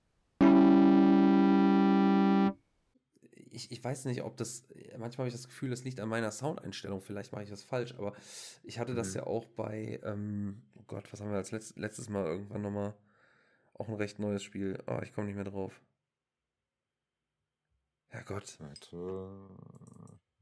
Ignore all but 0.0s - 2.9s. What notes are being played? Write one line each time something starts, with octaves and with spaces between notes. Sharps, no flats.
G3 C#4 E4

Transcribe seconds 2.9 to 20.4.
ich, ich weiß nicht, ob das, manchmal habe ich das Gefühl, das liegt an meiner Soundeinstellung, vielleicht mache ich das falsch, aber ich hatte das Mhm. ja auch bei, ähm, oh Gott, was haben wir als letzt, letztes Mal irgendwann nochmal, auch ein recht neues Spiel, oh, ich komme nicht mehr drauf. Herrgott, Warte.